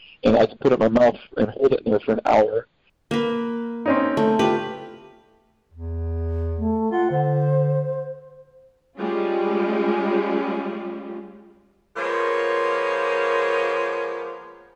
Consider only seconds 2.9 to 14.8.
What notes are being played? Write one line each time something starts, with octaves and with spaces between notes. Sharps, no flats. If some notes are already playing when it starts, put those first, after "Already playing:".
A#3 B4
C4 C#4 D#4
A3
F4 G4 B4
E2
A3
F4 F#5
D3 C5
G3 G#3 C#4 F4
F3 G#3 A#3 B3 A#4 C#5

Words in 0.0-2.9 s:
and I can put it in my mouth and hold it in there for an hour